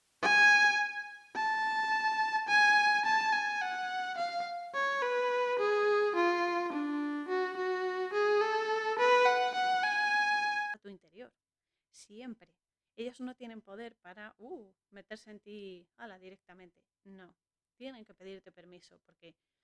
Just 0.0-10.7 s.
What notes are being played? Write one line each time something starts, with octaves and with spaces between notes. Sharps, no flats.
G#5
A5
G#5
A5
G#5
F#5
F5
C#5
B4
G#4
F4
D4
F#4
F#4
G#4
A4
B4
F#5
F#5
G#5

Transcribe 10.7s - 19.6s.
a tu interior. Siempre. Ellos no tienen poder para uh, meterse en ti ala, directamente. No. Tienen que pedirte permiso porque